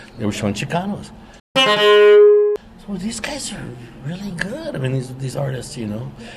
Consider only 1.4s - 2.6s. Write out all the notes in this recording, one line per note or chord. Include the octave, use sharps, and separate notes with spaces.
C4
G#3
G#3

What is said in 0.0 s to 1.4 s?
they were showing Chicanos.